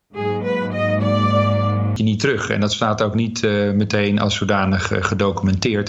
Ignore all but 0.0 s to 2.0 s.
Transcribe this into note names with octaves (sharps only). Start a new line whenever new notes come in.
G#2 F#3 A#3 G#4
B4
D#5
D5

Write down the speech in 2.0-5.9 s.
je niet terug. En dat staat ook niet uh, meteen als zodanig uh, gedocumenteerd.